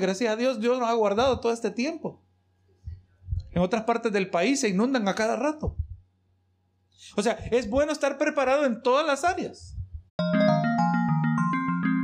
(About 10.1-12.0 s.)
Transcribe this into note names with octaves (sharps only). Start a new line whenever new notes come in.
F3 D#5
G#3 C4
D#5
D#3 F5
A#3
F3 G#5
A#3
D#3
A#3
F3 C6
C4
F3
G#3 C4